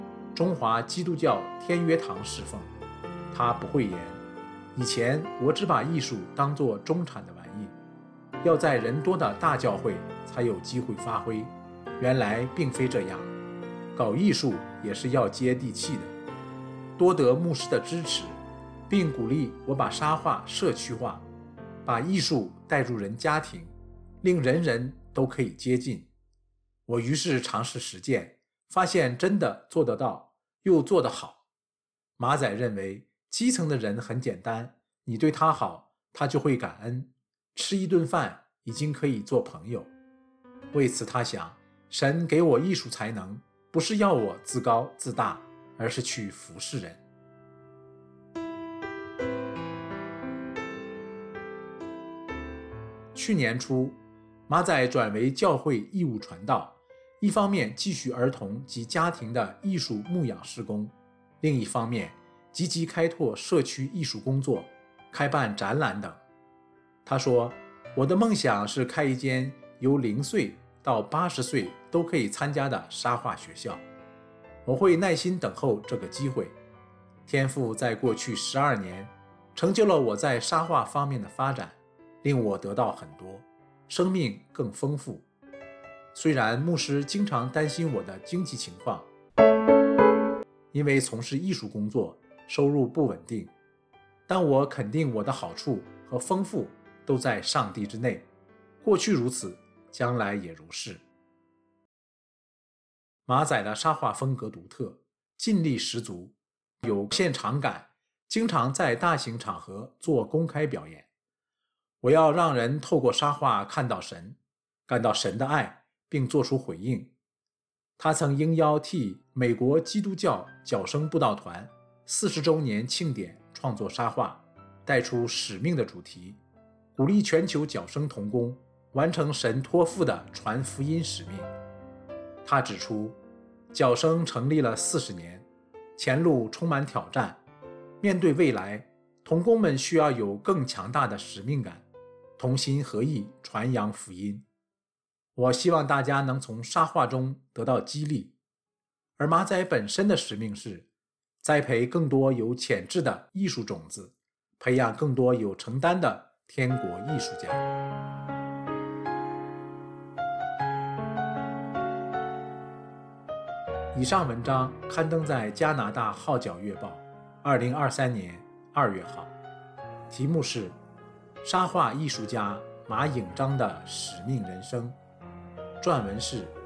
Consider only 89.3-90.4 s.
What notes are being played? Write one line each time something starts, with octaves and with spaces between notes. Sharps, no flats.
A3 C#5 E5
C#4 A4 C#5
A3 G#4 B4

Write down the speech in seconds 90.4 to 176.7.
因为从事艺术工作，收入不稳定。”但我肯定我的好处和丰富都在上帝之内，过去如此，将来也如是。马仔的沙画风格独特，劲力十足，有现场感，经常在大型场合做公开表演。我要让人透过沙画看到神，感到神的爱，并做出回应。他曾应邀替美国基督教角声布道团四十周年庆典。创作沙画，带出使命的主题，鼓励全球角声童工完成神托付的传福音使命。他指出，角声成立了四十年，前路充满挑战。面对未来，童工们需要有更强大的使命感，同心合意传扬福音。我希望大家能从沙画中得到激励，而马仔本身的使命是。栽培更多有潜质的艺术种子，培养更多有承担的天国艺术家。以上文章刊登在加拿大《号角月报》，二零二三年二月号，题目是《沙画艺术家马颖章的使命人生》，撰文是